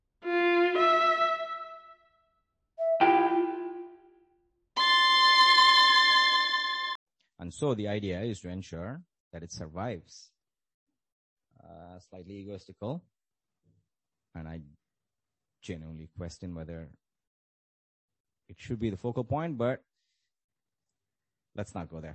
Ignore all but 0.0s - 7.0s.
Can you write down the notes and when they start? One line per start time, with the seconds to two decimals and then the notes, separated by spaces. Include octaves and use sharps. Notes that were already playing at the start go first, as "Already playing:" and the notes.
0.25 F4
0.78 E5
2.79 E5
3.01 E4 F4 G4 G5
4.76 C6 A6